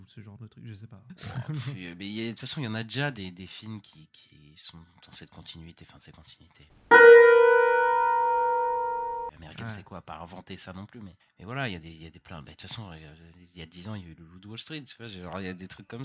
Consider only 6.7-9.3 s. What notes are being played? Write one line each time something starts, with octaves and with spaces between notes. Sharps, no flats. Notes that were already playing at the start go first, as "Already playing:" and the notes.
A#4 B4